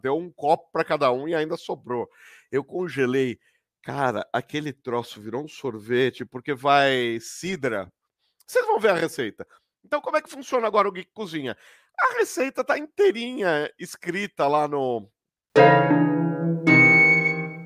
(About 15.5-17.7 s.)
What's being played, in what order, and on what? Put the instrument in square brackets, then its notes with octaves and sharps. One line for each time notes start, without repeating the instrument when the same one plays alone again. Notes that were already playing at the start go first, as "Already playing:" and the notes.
[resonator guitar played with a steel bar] C#3 D#4 C#5 [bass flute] E3 [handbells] A4 C5 F5
[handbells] D4
[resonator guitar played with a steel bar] C3 D#3 [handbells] D#4 [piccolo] C#7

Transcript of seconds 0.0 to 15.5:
Deu um copo para cada um e ainda sobrou. Eu congelei. Cara, aquele troço virou um sorvete porque vai cidra. Vocês vão ver a receita. Então, como é que funciona agora o Geek Cozinha? A receita tá inteirinha escrita lá no,